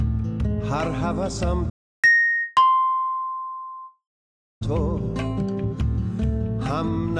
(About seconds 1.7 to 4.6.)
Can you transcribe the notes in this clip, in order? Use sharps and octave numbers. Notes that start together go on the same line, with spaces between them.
A#6
C6